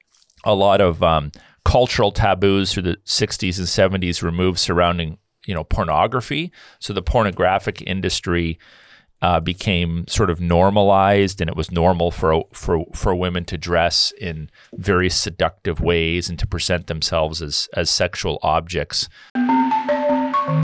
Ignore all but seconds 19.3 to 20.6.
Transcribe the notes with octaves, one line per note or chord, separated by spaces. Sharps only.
B3
C4
A5
D5
C4
C#6
D#3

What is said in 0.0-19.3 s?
a lot of um, cultural taboos through the 60s and 70s removed surrounding you know pornography. So the pornographic industry uh, became sort of normalized, and it was normal for for for women to dress in very seductive ways and to present themselves as as sexual objects,